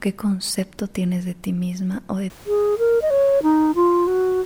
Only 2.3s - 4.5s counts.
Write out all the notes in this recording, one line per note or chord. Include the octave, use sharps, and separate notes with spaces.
G#4
A#4
D#5
C#5
D#4
F4
F#4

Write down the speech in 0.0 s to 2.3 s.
qué concepto tienes de ti misma o de